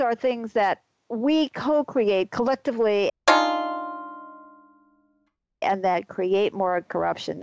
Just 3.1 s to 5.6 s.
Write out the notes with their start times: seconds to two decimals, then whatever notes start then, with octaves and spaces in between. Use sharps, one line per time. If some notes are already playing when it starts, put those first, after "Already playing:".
3.28 G#3 D4 D#4 F4